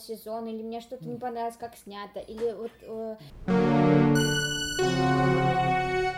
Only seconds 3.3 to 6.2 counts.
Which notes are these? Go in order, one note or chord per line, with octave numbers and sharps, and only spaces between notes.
D3 F#3 A#3
F#6
C#3 F3 C4 F#4 F#5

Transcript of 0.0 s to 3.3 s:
сезон, или мне что-то не понравилось, как снято, или вот э,